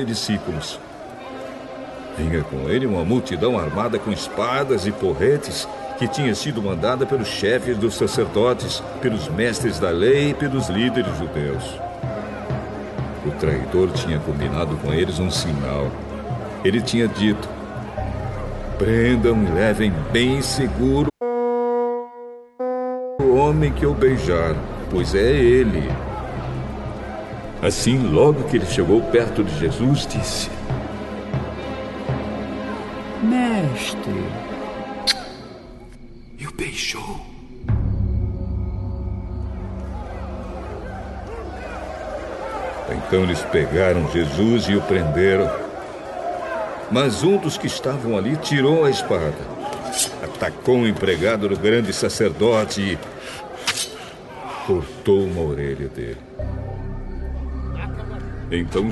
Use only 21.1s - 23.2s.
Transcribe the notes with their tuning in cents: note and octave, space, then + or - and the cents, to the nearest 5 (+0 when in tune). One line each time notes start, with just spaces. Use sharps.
B3 -45
B3 +40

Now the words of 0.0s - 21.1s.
discípulos. Vinha com ele uma multidão armada com espadas e porretes que tinha sido mandada pelos chefes dos sacerdotes, pelos mestres da lei e pelos líderes judeus. O traidor tinha combinado com eles um sinal. Ele tinha dito: Prendam e levem bem seguro